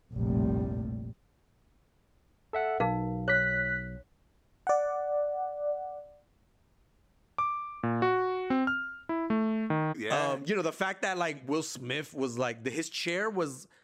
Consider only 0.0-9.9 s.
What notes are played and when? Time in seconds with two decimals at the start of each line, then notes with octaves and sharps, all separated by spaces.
0.13 F1 A#1 A2 C3 G3
2.53 A4 E5 F#5
2.80 B1 D#4 A#4 F5
3.28 C#5 F#6 B6
4.67 D5 F#5
7.38 D6
7.83 A#2
8.02 F#4
8.50 C4
8.67 F6
9.09 E4
9.30 A3
9.70 D#3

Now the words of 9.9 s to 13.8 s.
Yeah. Um, you know the fact that like Will Smith was like the, his chair was.